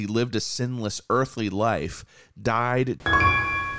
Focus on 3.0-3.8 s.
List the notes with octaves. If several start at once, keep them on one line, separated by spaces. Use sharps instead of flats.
G#6
C#6
D7